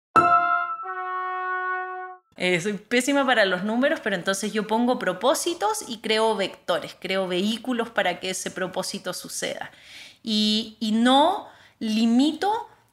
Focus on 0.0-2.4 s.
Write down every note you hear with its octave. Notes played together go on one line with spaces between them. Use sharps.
F4 F5 E6
F#4